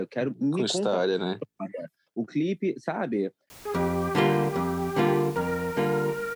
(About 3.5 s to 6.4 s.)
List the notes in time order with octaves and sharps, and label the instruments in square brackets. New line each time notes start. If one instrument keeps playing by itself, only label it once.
[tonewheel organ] G#4
[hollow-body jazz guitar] F2 [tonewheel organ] G4
[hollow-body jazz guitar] D3 G3 A#3 F4
F2
D3 G3 A#3 F4
[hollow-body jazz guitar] F2 [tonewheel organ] A#4
[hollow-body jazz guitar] D3 G3 A#3 F4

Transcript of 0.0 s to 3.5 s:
Eu quero me Com contar história, né? o clipe, sabe?